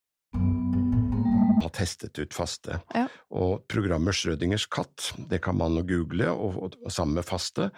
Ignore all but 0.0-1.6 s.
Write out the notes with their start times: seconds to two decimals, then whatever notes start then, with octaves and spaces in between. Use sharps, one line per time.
0.33 F#2 B3
0.73 G2
0.92 A2
1.12 G#2 A#3
1.25 G3
1.32 G#2 A3
1.37 G#3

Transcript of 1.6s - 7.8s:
har testet ut faste. Ja. Og programmet Schrødingers katt, det kan man google, og, og, og sammen med faste,